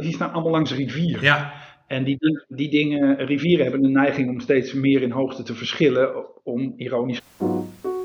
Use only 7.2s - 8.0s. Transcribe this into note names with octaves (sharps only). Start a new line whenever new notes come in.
G#2 F#3 B3 F4
F#4